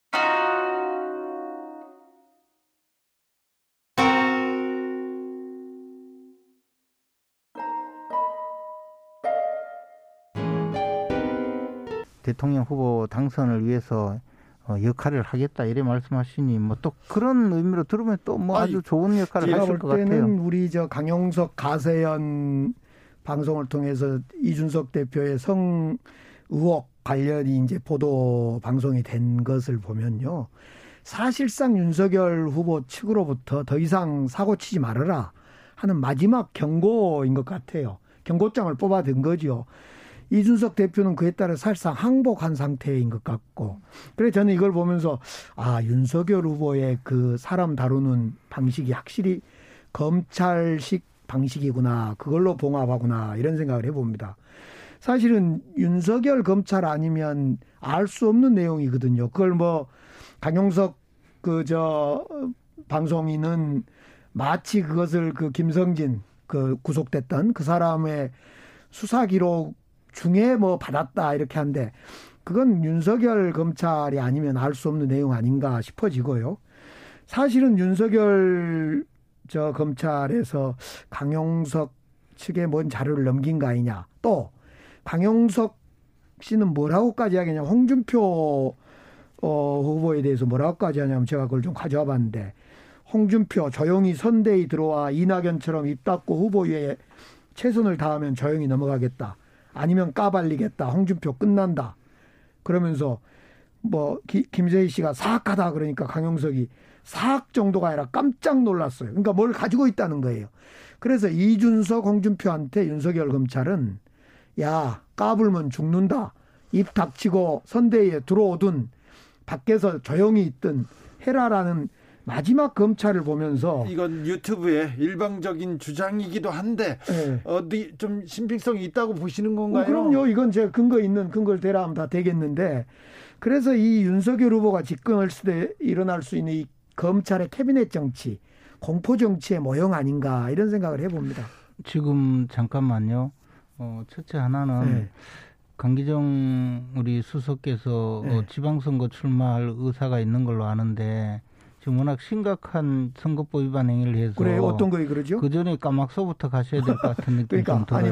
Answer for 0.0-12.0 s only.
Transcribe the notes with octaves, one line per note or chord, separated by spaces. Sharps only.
C#4 D#4 F4 F#4
C4 F#4 A#4
D#4 C5 A#5
D#5 B5
D5 D#5 F5
A2 E3 G#3 A#3 C#4
G#4 D5 G5
B3 C4 D#4 G4 A#4 B4
A4 A#4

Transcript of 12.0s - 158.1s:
대통령 후보 당선을 위해서 어, 역할을 하겠다 이래 말씀하시니 뭐 또 그런 의미로 들으면 또 뭐 아주 좋은 역할을 하실 것 같아요. 우리 저 강용석 가세연 방송을 통해서 이준석 대표의 성 의혹 관련이 이제 보도 방송이 된 것을 보면요. 사실상 윤석열 후보 측으로부터 더 이상 사고 치지 말아라 하는 마지막 경고인 것 같아요. 경고장을 뽑아든 거죠. 이준석 대표는 그에 따라 사실상 항복한 상태인 것 같고. 그래 저는 이걸 보면서 아, 윤석열 후보의 그 사람 다루는 방식이 확실히 검찰식 방식이구나. 그걸로 봉합하구나. 이런 생각을 해봅니다. 사실은 윤석열 검찰 아니면 알 수 없는 내용이거든요. 그걸 뭐 강용석 그 저 방송인은 마치 그것을 그 김성진 그 구속됐던 그 사람의 수사 기록 중에 뭐 받았다 이렇게 한데 그건 윤석열 검찰이 아니면 알 수 없는 내용 아닌가 싶어지고요. 사실은 윤석열 저 검찰에서 강용석 측에 뭔 자료를 넘긴 거 아니냐. 또 강용석 씨는 뭐라고까지 하겠냐. 홍준표 어, 후보에 대해서 뭐라고까지 하냐면 제가 그걸 좀 가져와 봤는데 홍준표 조용히 선대위 들어와 이낙연처럼 입 닫고 후보에 최선을 다하면 조용히 넘어가겠다. 아니면 까발리겠다. 홍준표 끝난다. 그러면서 뭐 기, 김세희 씨가 사악하다 그러니까 강용석이 사악 정도가 아니라 깜짝 놀랐어요. 그러니까 뭘 가지고 있다는 거예요. 그래서 이준석 홍준표한테 윤석열 검찰은 야 까불면 죽는다. 입 닥치고 선대위에 들어오든 밖에서 조용히 있든 해라라는 마지막 검찰을 보면서 이건 유튜브의 일방적인 주장이기도 한데 네. 어디 좀 신빙성이 있다고 보시는 건가요? 어, 그럼요. 이건 제가 근거 있는 근거를 대라하면 다 되겠는데 그래서 이 윤석열 후보가 집권할 수도 일어날 수 있는 이 검찰의 캐비넷 정치, 공포 정치의 모형 아닌가 이런 생각을 해봅니다. 지금 잠깐만요. 어, 첫째 하나는 네. 강기정 우리 수석께서 네. 어, 지방선거 출마할 의사가 있는 걸로 아는데 지금 워낙 심각한 선거법 위반 행위를 해서 그래 어떤 거에 그러죠? 그 전에 까막서부터 가셔야 될 것 같은 느낌이 그러니까, 좀 들어요.